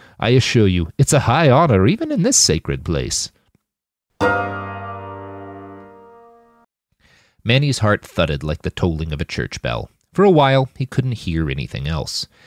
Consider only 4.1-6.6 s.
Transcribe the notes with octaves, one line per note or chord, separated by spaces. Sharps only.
G2 A#3 C4 B4 D#5 F5 A#5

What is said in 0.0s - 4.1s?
I assure you, it's a high honor even in this sacred place.